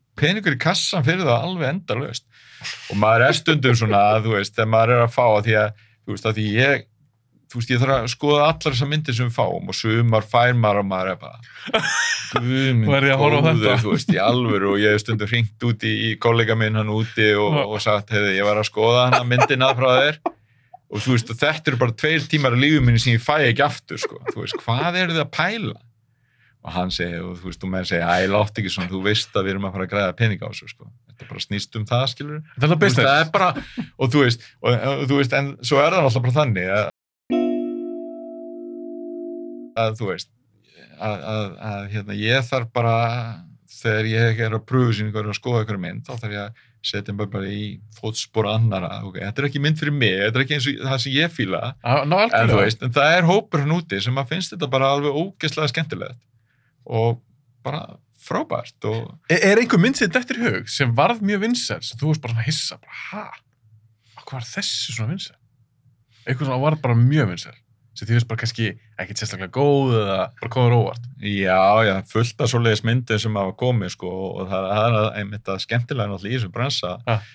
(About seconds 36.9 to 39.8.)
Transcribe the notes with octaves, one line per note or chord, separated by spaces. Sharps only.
B3 D4 F4 E5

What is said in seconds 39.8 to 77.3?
að þú veist, að, að, að hérna, ég þarf bara, þegar ég er að pröfu sín að skoða ykkur mynd, þá þarf ég að setja mig bara í fótspor annara, ok, þetta er ekki mynd fyrir mig, þetta er ekki eins og það sem ég ná, en þú algjörlega. veist, en það er hópur hann úti sem að finnst þetta bara alveg ógeðslega skemmtilegt og bara frábært og Er, er einhver mynd sem þetta í hug sem varð mjög vinsæl sem þú veist bara hissa, bara, ha? Hvað var þessi svona vinsæl? Eitthvað svona varð bara mjög vinsæl sem því veist bara kannski ekkit sérstaklega góð eða bara komður óvart. Já, já, fullt af svoleiðis myndir sem hafa komið sko og það, það er einmitt að skemmtilega náttúrulega í þessum bransa Ja.